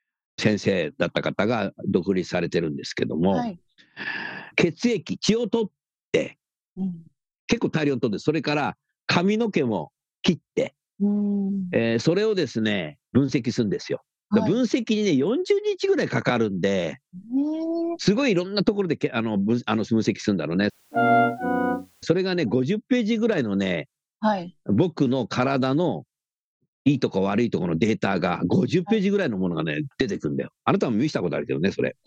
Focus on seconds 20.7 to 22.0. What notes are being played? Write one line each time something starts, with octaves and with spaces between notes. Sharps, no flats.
B2 A#3 D4 F5
F#2 F3 B3 F#5